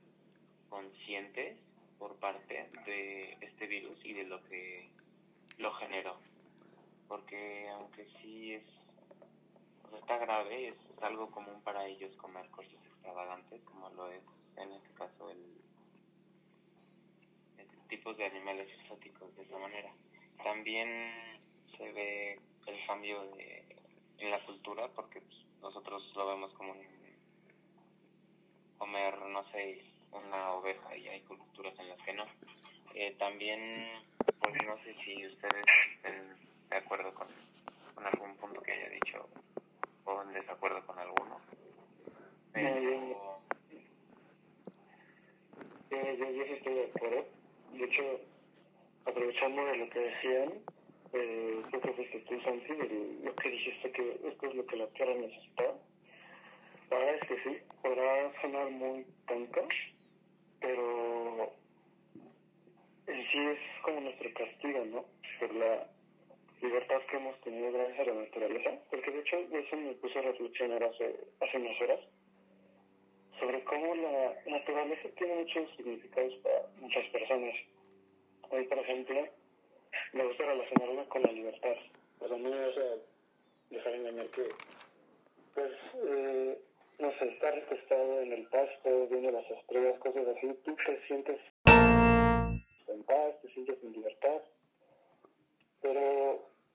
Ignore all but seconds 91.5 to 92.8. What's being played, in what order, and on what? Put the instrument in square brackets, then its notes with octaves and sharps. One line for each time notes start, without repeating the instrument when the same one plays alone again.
[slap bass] A#1 B2 [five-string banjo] A3 A#4 A5 [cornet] A#3 [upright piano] E7